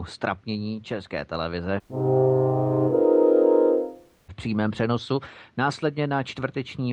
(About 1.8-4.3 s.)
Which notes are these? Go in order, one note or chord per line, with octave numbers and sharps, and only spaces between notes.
G#2 C3
C4 D#4 F4 G#4 A#4 B4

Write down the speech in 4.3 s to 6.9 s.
v přímém přenosu, následně na čtvrteční